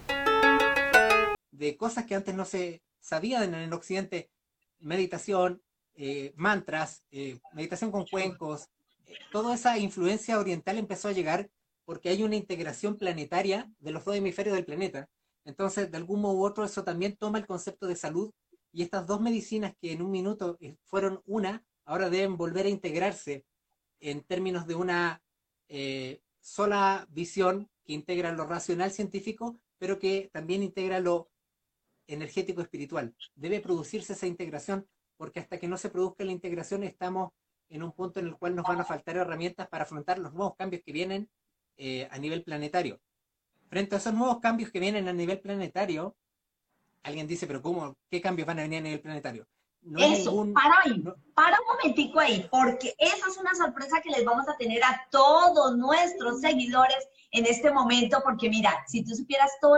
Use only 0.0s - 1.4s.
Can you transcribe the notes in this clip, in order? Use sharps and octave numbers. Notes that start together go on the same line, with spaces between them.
C#4
A4
C#4
C#4
C#4
A3 F#5
G#4